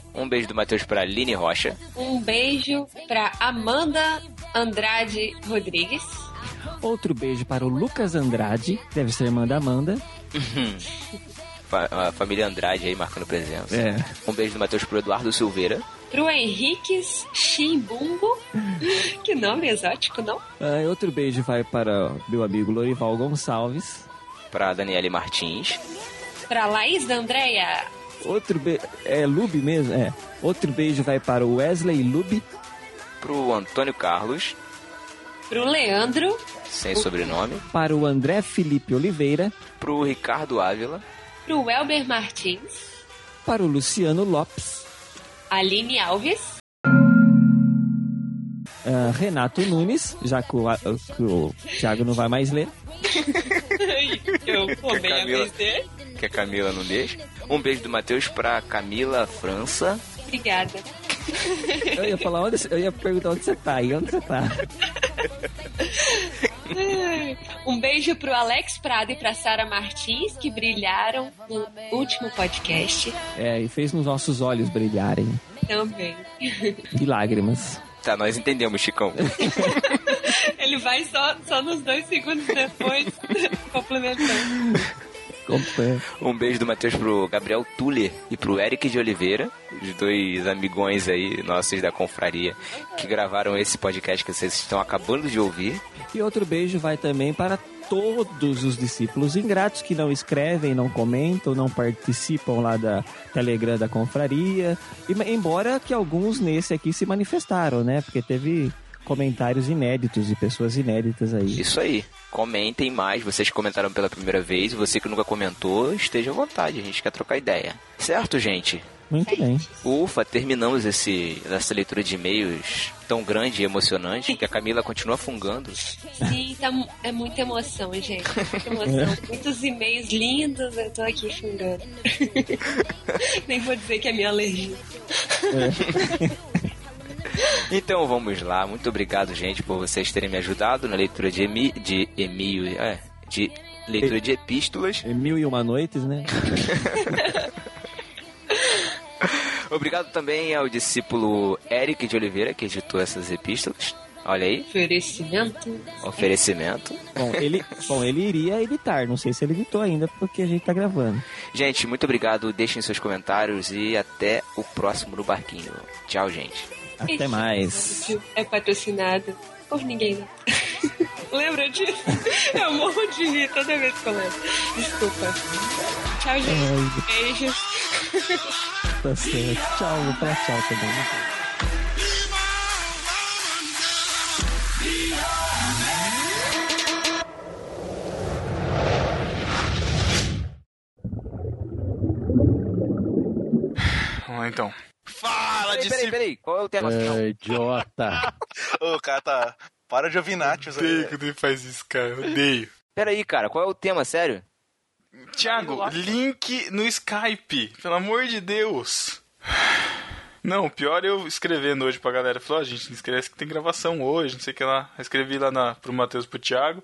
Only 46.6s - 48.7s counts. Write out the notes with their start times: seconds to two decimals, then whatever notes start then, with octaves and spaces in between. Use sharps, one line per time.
46.85 C#3 F3 A3 B3 C4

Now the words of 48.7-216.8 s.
ah, Renato Nunes, já que o, que o Thiago não vai mais ler. Eu roubei a Camila. vez dele. Que a Camila não deixa. Um beijo do Matheus pra Camila França. Obrigada. Eu ia falar onde, eu ia perguntar onde você tá e onde você tá. Um beijo pro Alex Prado e pra Sara Martins, que brilharam no último podcast. É, e fez nos nossos olhos brilharem Também. de lágrimas. Tá, nós entendemos, Chicão. Ele vai só, só nos dois segundos depois, complementando. Um beijo do Matheus pro Gabriel Tuller e pro Eric de Oliveira, os dois amigões aí nossos da confraria que gravaram esse podcast que vocês estão acabando de ouvir. E outro beijo vai também para todos os discípulos ingratos que não escrevem, não comentam, não participam lá da Telegram da confraria. E, embora que alguns nesse aqui se manifestaram, né? Porque teve comentários inéditos de pessoas inéditas aí. Isso aí. Comentem mais, vocês que comentaram pela primeira vez, você que nunca comentou, esteja à vontade, a gente quer trocar ideia. Certo, gente? Muito bem. Ufa, terminamos esse, essa leitura de e-mails tão grande e emocionante que a Camila continua fungando. Sim, tá, é muita emoção, gente. Muita emoção. Muitos e-mails lindos, eu tô aqui xingando. Nem vou dizer que é minha alergia. Então vamos lá, muito obrigado, gente, por vocês terem me ajudado na leitura de emi, de é, de leitura de epístolas. Mil e uma noites, né? Obrigado também ao discípulo Eric de Oliveira que editou essas epístolas. Olha aí, Oferecimento. oferecimento. Bom, ele, bom, ele iria editar, não sei se ele editou ainda, porque a gente tá gravando. Gente, muito obrigado, deixem seus comentários e até o próximo no barquinho. Tchau, gente. Até mais. É patrocinado por ninguém, não. Lembra disso? Eu morro de rir toda vez que eu lembro. Desculpa. Tchau, gente. Beijos. Tá certo. Tchau, vou falar tchau também. né? Vamos lá então. Fala, Peraí, peraí, peraí, qual é o tema? É, idiota. Ô, cara, tá. Para de ouvir Nachos aí. Odeio quando ele faz isso, cara. eu Odeio. Peraí, cara, qual é o tema, sério? Thiago, link no Skype. Pelo amor de Deus. Não, o pior é eu escrevendo hoje pra galera. Falou, ó, gente, não esquece que tem gravação hoje, não sei o que lá. Eu escrevi lá na, pro Matheus pro Thiago.